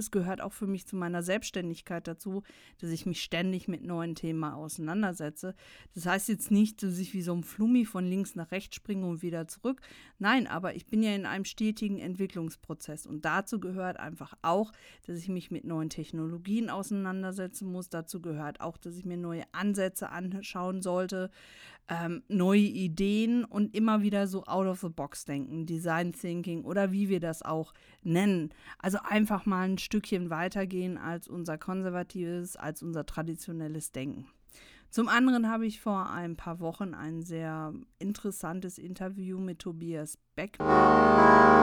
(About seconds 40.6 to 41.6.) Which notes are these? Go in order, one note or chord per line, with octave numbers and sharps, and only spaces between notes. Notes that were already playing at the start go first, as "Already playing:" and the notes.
Already playing: D#2 D#3 G#3
F#4
E4